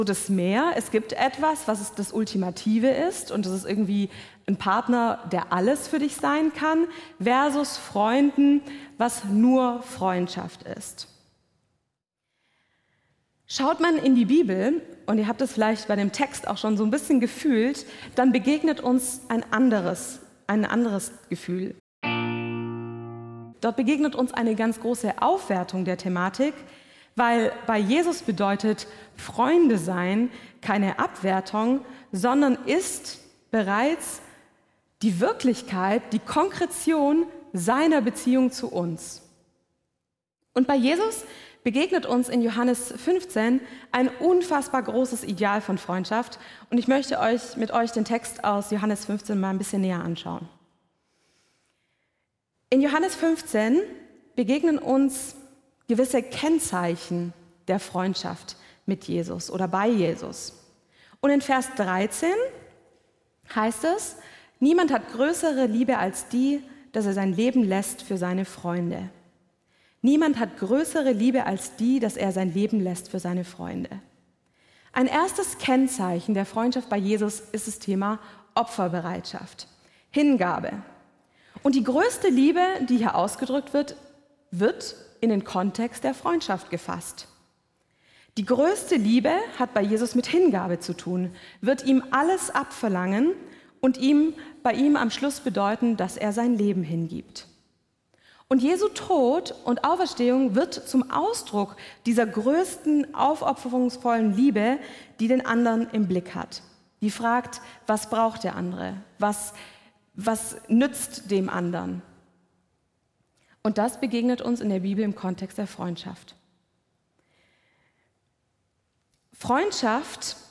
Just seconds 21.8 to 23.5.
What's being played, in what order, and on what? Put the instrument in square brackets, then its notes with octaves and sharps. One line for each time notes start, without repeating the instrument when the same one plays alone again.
[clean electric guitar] A#2 D4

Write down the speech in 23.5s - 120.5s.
Dort begegnet uns eine ganz große Aufwertung der Thematik, weil bei Jesus bedeutet Freunde sein keine Abwertung, sondern ist bereits die Wirklichkeit, die Konkretion seiner Beziehung zu uns. Und bei Jesus begegnet uns in Johannes 15 ein unfassbar großes Ideal von Freundschaft. Und ich möchte euch mit euch den Text aus Johannes 15 mal ein bisschen näher anschauen. In Johannes 15 begegnen uns gewisse Kennzeichen der Freundschaft mit Jesus oder bei Jesus. Und in Vers 13 heißt es, niemand hat größere Liebe als die, dass er sein Leben lässt für seine Freunde. Niemand hat größere Liebe als die, dass er sein Leben lässt für seine Freunde. Ein erstes Kennzeichen der Freundschaft bei Jesus ist das Thema Opferbereitschaft, Hingabe. Und die größte Liebe, die hier ausgedrückt wird, wird in den Kontext der Freundschaft gefasst. Die größte Liebe hat bei Jesus mit Hingabe zu tun, wird ihm alles abverlangen und ihm bei ihm am Schluss bedeuten, dass er sein Leben hingibt. Und Jesu Tod und Auferstehung wird zum Ausdruck dieser größten aufopferungsvollen Liebe, die den anderen im Blick hat. Die fragt, was braucht der andere? Was, was nützt dem anderen? Und das begegnet uns in der Bibel im Kontext der Freundschaft. Freundschaft